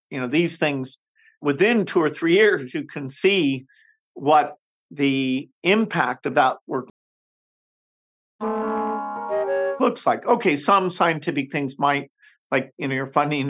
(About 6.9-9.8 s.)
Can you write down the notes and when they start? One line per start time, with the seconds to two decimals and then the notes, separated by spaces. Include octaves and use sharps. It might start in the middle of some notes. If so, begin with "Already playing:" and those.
8.41 G#3 A3 B3 D6
8.62 C#4
9.16 A#4 C#6
9.30 G4 D#5
9.47 C#5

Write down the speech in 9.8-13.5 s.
looks like. Okay, some scientific things might, like, you know, you're funding